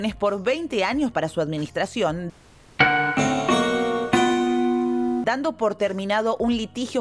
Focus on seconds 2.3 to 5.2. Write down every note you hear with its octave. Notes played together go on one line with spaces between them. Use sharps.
D3 A#4 F#5
D2 A2 C4 C#4
B1 A#3 F#4 C#6
B3 F4 F#5 G5